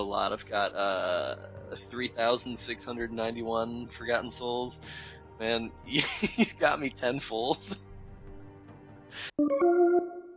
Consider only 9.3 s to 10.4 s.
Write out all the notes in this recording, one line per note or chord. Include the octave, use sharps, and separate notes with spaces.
D4
C#5
F4